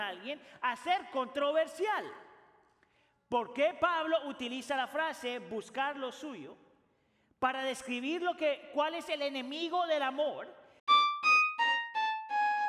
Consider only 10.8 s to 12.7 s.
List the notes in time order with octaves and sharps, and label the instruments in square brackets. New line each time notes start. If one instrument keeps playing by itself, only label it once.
[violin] D6
D#6
A#5
A5
G#5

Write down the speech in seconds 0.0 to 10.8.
alguien, a ser controversial. ¿Por qué Pablo utiliza la frase buscar lo suyo? Para describir lo que, cuál es el enemigo del amor